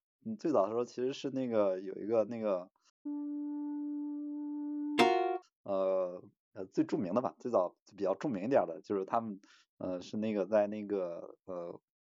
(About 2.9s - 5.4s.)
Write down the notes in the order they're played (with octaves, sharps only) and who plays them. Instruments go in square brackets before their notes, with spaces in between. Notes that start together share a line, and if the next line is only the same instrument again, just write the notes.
[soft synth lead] D4
[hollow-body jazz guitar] F4 F#4 A#4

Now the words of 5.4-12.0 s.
呃呃最著名的吧，最早比较著名一点的就是他们呃是那个在那个呃